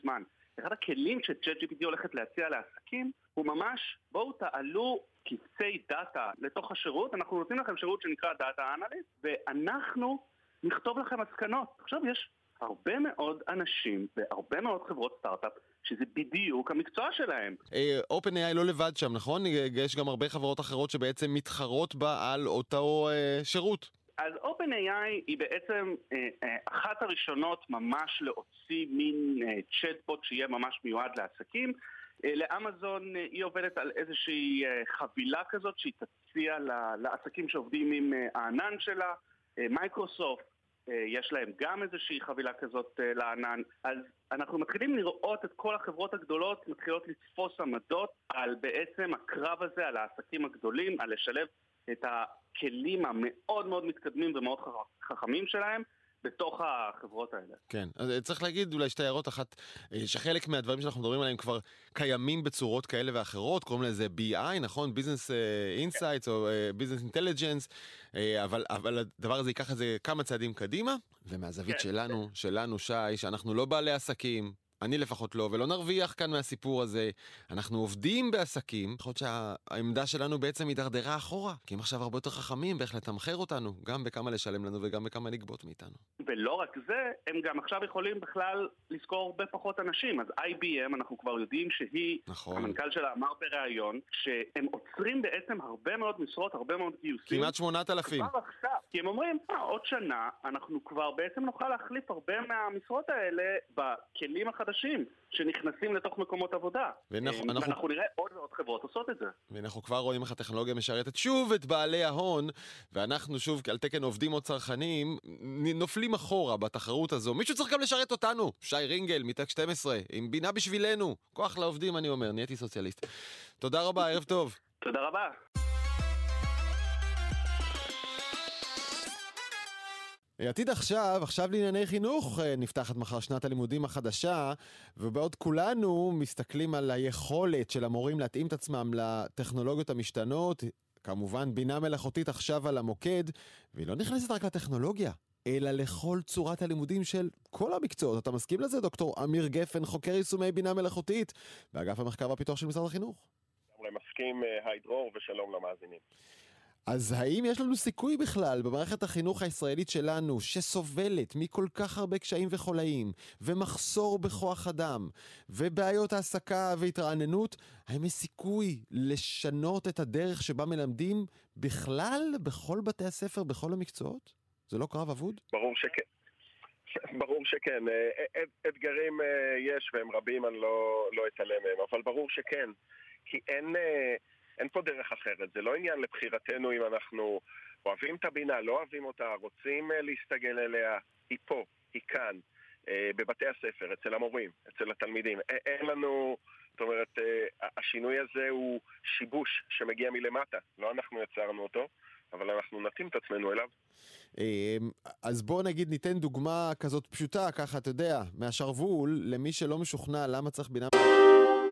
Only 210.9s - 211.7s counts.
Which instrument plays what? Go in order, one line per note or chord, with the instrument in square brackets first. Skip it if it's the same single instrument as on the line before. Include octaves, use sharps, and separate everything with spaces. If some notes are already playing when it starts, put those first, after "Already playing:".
[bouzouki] C4 D#4 G4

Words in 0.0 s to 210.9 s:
זמן. אחד הכלים ש-ChatGPT הולכת להציע לעסקים הוא ממש, בואו תעלו קבצי דאטה לתוך השירות, אנחנו נותנים לכם שירות שנקרא data analyst, ואנחנו נכתוב לכם מסקנות. עכשיו יש הרבה מאוד אנשים והרבה מאוד חברות סטארט-אפ שזה בדיוק המקצוע שלהם. OpenAI אה, לא לבד שם, נכון? יש גם הרבה חברות אחרות שבעצם מתחרות בה על אותו uh, שירות. אז OpenAI היא בעצם אה, אה, אחת הראשונות ממש להוציא מין אה, צ'טבוט שיהיה ממש מיועד לעסקים. אה, לאמזון אה, היא עובדת על איזושהי אה, חבילה כזאת שהיא תציע לעסקים שעובדים עם אה, הענן שלה. אה, מייקרוסופט אה, יש להם גם איזושהי חבילה כזאת אה, לענן. אז אנחנו מתחילים לראות את כל החברות הגדולות מתחילות לתפוס עמדות על בעצם הקרב הזה, על העסקים הגדולים, על לשלב את הכלים המאוד מאוד מתקדמים ומאוד חכמים שלהם בתוך החברות האלה. כן, אז אה, צריך להגיד אולי שתי הערות, אחת, אה, שחלק מהדברים שאנחנו מדברים עליהם כבר קיימים בצורות כאלה ואחרות, קוראים לזה BI, נכון? Business אה, Insights או Business Intelligence, אבל, אבל הדבר הזה ייקח את זה כמה צעדים קדימה, ומהזווית כן, שלנו, כן. שלנו, שי, שאנחנו לא בעלי עסקים, אני לפחות לא, ולא נרוויח כאן מהסיפור הזה. אנחנו עובדים בעסקים, יכול להיות שהעמדה שלנו בעצם הידרדרה אחורה, כי הם עכשיו הרבה יותר חכמים באיך לתמחר אותנו, גם בכמה לשלם לנו וגם בכמה לגבות מאיתנו. ולא רק זה, הם גם עכשיו יכולים בכלל לזכור הרבה פחות אנשים. אז IBM, אנחנו כבר יודעים שהיא, נכון. המנכ"ל שלה אמר בריאיון, שהם עוצרים בעצם הרבה מאוד משרות, הרבה מאוד גיוסים. כמעט 8,000. כבר עכשיו. כי הם אומרים, אה, עוד שנה, אנחנו כבר בעצם נוכל להחליף הרבה מהמשרות האלה בכלים החדשים. חדשים שנכנסים לתוך מקומות עבודה. ואנחנו, ואנחנו אנחנו נראה עוד ועוד חברות עושות את זה. ואנחנו כבר רואים איך הטכנולוגיה משרתת שוב את בעלי ההון, ואנחנו שוב, על תקן עובדים או צרכנים, נופלים אחורה בתחרות הזו. מישהו צריך גם לשרת אותנו. שי רינגל, מטק 12, עם בינה בשבילנו. כוח לעובדים, אני אומר, נהייתי סוציאליסט. תודה רבה, ערב טוב. תודה רבה. עתיד עכשיו, עכשיו לענייני חינוך, אה, נפתחת מחר שנת הלימודים החדשה, ובעוד כולנו מסתכלים על היכולת של המורים להתאים את עצמם לטכנולוגיות המשתנות, כמובן בינה מלאכותית עכשיו על המוקד, והיא לא נכנסת רק לטכנולוגיה, אלא לכל צורת הלימודים של כל המקצועות. אתה מסכים לזה, דוקטור אמיר גפן, חוקר יישומי בינה מלאכותית, באגף המחקר והפיתוח של משרד החינוך? מסכים, אה, היי דרור, ושלום למאזינים. אז האם יש לנו סיכוי בכלל במערכת החינוך הישראלית שלנו, שסובלת מכל כך הרבה קשיים וחולאים, ומחסור בכוח אדם, ובעיות העסקה והתרעננות, האם יש סיכוי לשנות את הדרך שבה מלמדים בכלל, בכל בתי הספר, בכל המקצועות? זה לא קרב אבוד? ברור שכן. ברור שכן. אה, אתגרים אה, יש והם רבים, אני לא, לא אתעלם מהם, אבל ברור שכן. כי אין... אין פה דרך אחרת, זה לא עניין לבחירתנו אם אנחנו אוהבים את הבינה, לא אוהבים אותה, רוצים אה, להסתגל אליה, היא פה, היא כאן, אה, בבתי הספר, אצל המורים, אצל התלמידים. אין לנו, זאת אומרת, אה, השינוי הזה הוא שיבוש שמגיע מלמטה, לא אנחנו יצרנו אותו. אבל אנחנו נתאים את עצמנו אליו. אז בואו נגיד ניתן דוגמה כזאת פשוטה, ככה אתה יודע, מהשרוול, למי שלא משוכנע למה צריך בינה